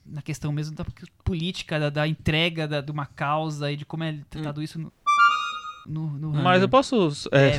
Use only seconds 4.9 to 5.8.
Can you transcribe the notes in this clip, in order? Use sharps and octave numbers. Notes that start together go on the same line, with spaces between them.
D6
F6
D#6